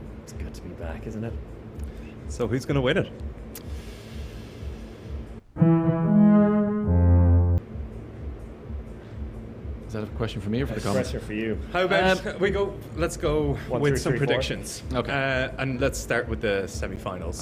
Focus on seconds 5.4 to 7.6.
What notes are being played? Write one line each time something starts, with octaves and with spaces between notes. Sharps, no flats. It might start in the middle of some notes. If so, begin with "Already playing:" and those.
E3
G#3
F2